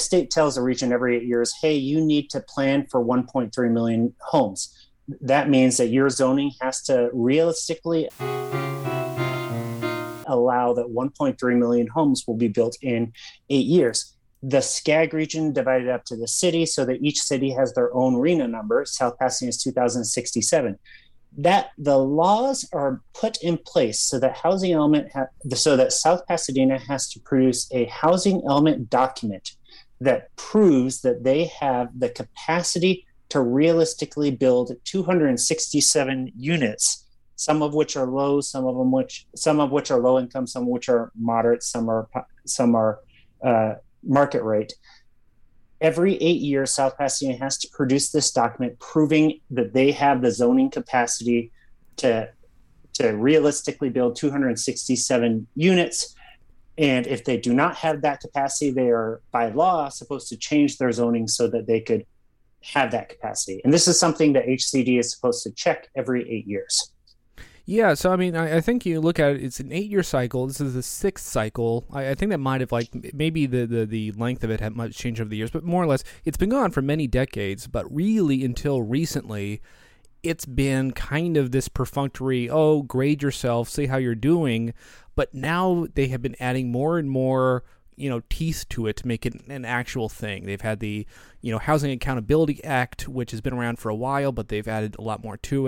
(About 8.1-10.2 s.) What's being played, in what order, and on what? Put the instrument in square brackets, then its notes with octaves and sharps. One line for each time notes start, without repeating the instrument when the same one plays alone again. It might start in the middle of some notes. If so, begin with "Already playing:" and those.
[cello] C3 [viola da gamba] F#4 G#4
[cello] C#3 [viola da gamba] F4 G4
[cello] C3 [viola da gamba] E4 F#4
[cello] C3 [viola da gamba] D#4 F4
[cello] A#2
[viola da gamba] D#4 F4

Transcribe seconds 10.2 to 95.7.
allow that 1.3 million homes will be built in eight years. The SCAG region divided up to the city so that each city has their own RHNA number. South Pasadena is 2067 that the laws are put in place so that housing element ha- so that South Pasadena has to produce a housing element document that proves that they have the capacity to realistically build 267 units some of which are low some of them which some of which are low income some which are moderate some are some are uh, market rate every eight years, South Pasadena has to produce this document proving that they have the zoning capacity to to realistically build 267 units. And if they do not have that capacity, they are by law supposed to change their zoning so that they could have that capacity. And this is something that HCD is supposed to check every eight years. Yeah, so I mean, I, I, think you look at it; it's an eight-year cycle. This is the sixth cycle. I, I, think that might have like maybe the, the the length of it had much changed over the years, but more or less, it's been gone for many decades. But really, until recently, it's been kind of this perfunctory. Oh, grade yourself, see how you're doing. But now they have been adding more and more you know teeth to it to make it an actual thing. They've had the you know Housing Accountability Act, which has been around for a while, but they've added a lot more to